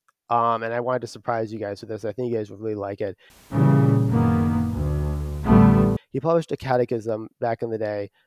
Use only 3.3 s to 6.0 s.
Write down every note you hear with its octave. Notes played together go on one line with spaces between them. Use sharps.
A#2 C#3 E3 G3
F#1 A#2 D#3 A#3 B3
D2
A1 D3 G3 A3 B3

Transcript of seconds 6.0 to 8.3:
He published a catechism back in the day